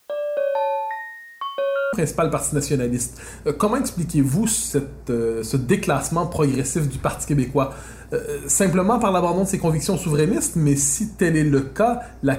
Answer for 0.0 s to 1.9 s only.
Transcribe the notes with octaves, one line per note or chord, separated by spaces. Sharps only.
D5
C#5
A5
A#6
C#6
C#5
F6